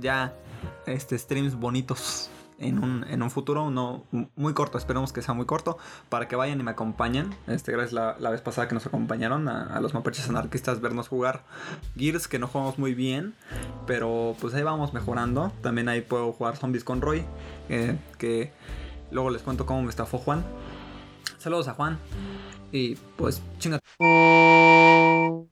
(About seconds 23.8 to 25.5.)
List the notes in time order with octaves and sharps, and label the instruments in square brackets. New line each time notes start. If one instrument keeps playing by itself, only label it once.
[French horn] E3 [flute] A#5 [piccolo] D7